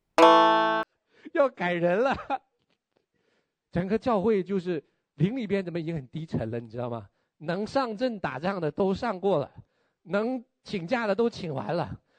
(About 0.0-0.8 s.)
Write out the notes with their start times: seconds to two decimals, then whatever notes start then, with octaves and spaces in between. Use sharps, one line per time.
0.18 E3 A3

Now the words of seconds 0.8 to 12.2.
要改人了。整个教会就是灵里边怎么已经很低沉了，你知道吗？能上阵打仗的都上过了，能请假的都请完了，